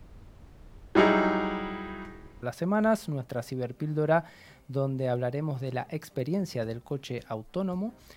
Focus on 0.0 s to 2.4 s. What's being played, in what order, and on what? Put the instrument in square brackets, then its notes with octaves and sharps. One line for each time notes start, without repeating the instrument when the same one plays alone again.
[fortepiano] F#3 G3 D#4 E4 G#4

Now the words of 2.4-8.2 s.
las semanas, nuestra ciberpíldora, donde hablaremos de la experiencia del coche autónomo,